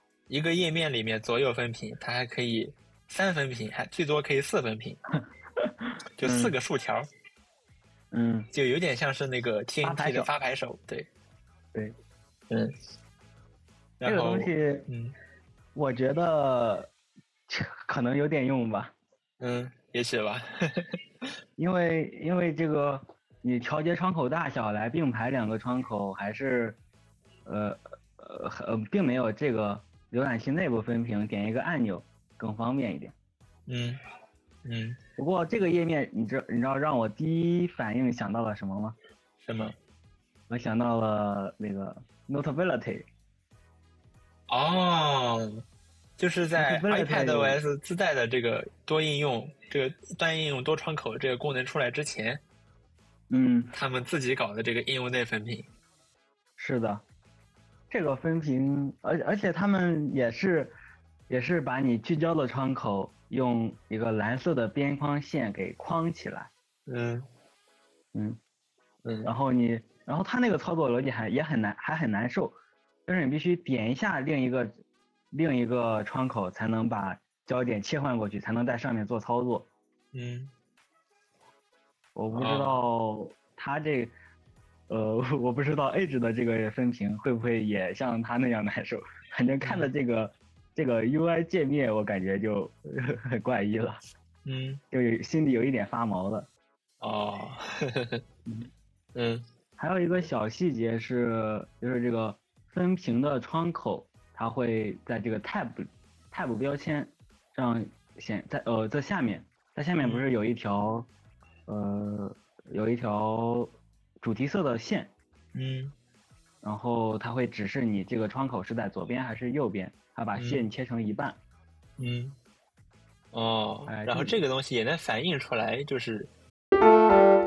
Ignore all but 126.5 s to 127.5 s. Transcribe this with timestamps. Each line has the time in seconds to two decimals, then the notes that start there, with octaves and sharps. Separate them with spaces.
126.72 G4
126.81 A3 F4 A4
127.09 G3 F4 A4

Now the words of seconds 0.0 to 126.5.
一个页面里面左右分屏，它还可以三分屏，还最多可以四分屏，就四个竖条，嗯，就有点像是那个 TNT 的发牌手，对，对，嗯，这个东西嗯。我觉得可能有点用吧，嗯，也许吧，因为因为这个你调节窗口大小来并排两个窗口，还是呃呃呃，并没有这个浏览器内部分屏点一个按钮更方便一点。嗯嗯，不过这个页面，你知你知道让我第一反应想到了什么吗？什么？我想到了那个 Notability。哦，就是在 iPad 太 OS 自带的这个多应用、这个单应用多窗口这个功能出来之前，嗯，他们自己搞的这个应用内分屏。是的，这个分屏，而而且他们也是也是把你聚焦的窗口用一个蓝色的边框线给框起来。嗯。嗯，嗯。然后你，然后它那个操作逻辑还也很难，还很难受，就是你必须点一下另一个另一个窗口，才能把焦点切换过去，才能在上面做操作。嗯我不知道他这，呃， 我不知道 Edge 的这个分屏会不会也像他那样难受。反正看的这个 这个 UI 界面，我感觉就 很怪异了。嗯，就有心里有一点发毛了。哦，嗯，还有一个小细节是，就是这个分屏的窗口，它会在这个 Tab Tab 标签 上显在呃在下面，在下面不是有一条呃有一条主题色的线，嗯，然后它会指示你这个窗口是在左边还是右边，它把线切成一半，嗯，哦，哎然后这这个东西也能反映出来，就是